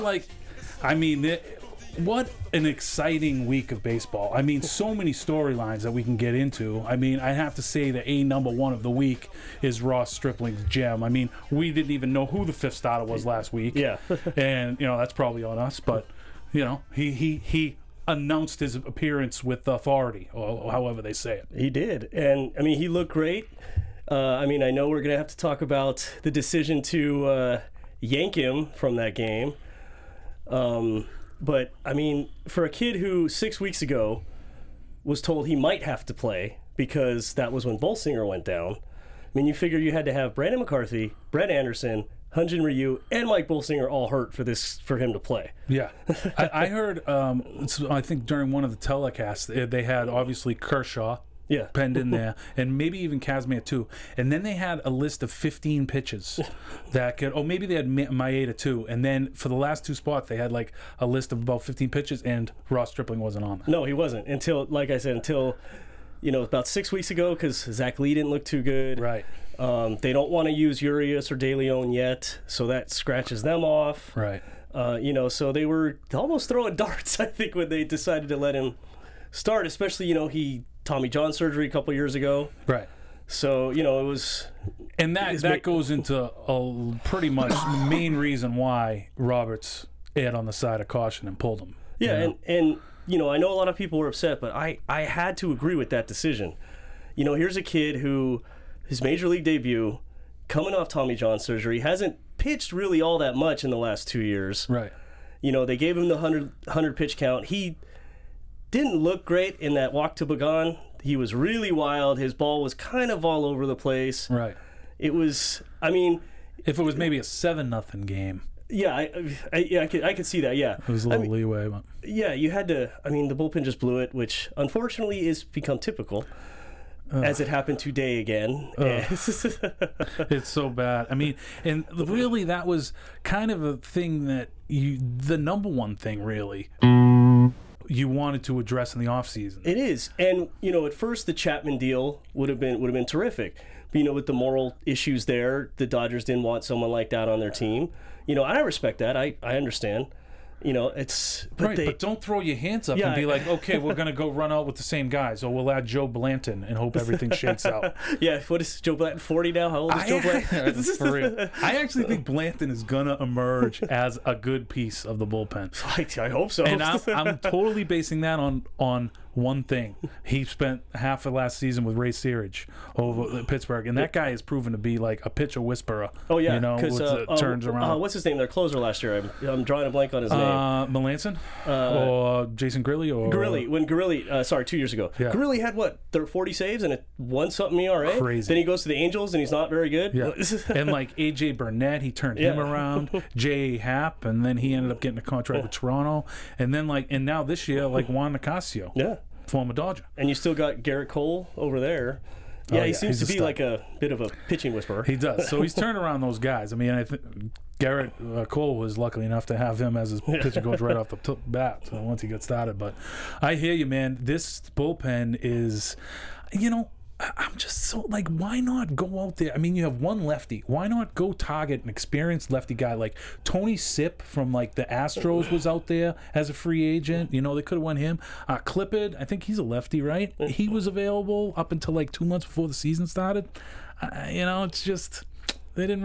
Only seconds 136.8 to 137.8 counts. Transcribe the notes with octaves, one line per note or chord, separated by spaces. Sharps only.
B2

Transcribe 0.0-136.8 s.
like, I mean, it, what an exciting week of baseball. I mean, so many storylines that we can get into. I mean, I have to say that a number one of the week is Ross Stripling's gem. I mean, we didn't even know who the fifth starter was last week. Yeah. and you know that's probably on us, but you know he he he announced his appearance with authority, or however they say it. he did, and I mean, he looked great. Uh, I mean, I know we're gonna have to talk about the decision to uh, yank him from that game. Um, but I mean, for a kid who six weeks ago was told he might have to play because that was when Bolsinger went down. I mean, you figure you had to have Brandon McCarthy, Brett Anderson, Hyun-jin Ryu, and Mike Bolsinger all hurt for this for him to play. Yeah, I, I heard. Um, I think during one of the telecasts, they- they had obviously Kershaw Yeah. penned in there, and maybe even Kazmir too. And then they had a list of 15 pitches that could, oh, maybe they had Ma- Maeda too. And then for the last two spots, they had like a list of about 15 pitches, and Ross Stripling wasn't on there. No, he wasn't until, like I said, until you know about six weeks ago because Zach Lee didn't look too good. Right, Um, they don't want to use Urias or De Leon yet, so that scratches them off. right. Uh, you know, so they were almost throwing darts. I think when they decided to let him start, especially you know he Tommy John surgery a couple years ago. Right. So you know it was And that that ma- goes into a pretty much main reason why Roberts aired on the side of caution and pulled him. Yeah, you know? and and you know, I know a lot of people were upset, but I I had to agree with that decision. You know, here's a kid who his major league debut, coming off Tommy John surgery, hasn't pitched really all that much in the last two years. right. You know, they gave him the 100, 100 pitch count. He didn't look great in that walk to Pagan. He was really wild. His ball was kind of all over the place. Right. It was, I mean, If it was maybe a seven nothing game, yeah, I, I, yeah, I could, I could see that. Yeah, it was a little mean, leeway. But Yeah, you had to. I mean, the bullpen just blew it, which unfortunately is become typical, as it happened today again. it's so bad. I mean, and really, that was kind of a thing that you, the number one thing, really,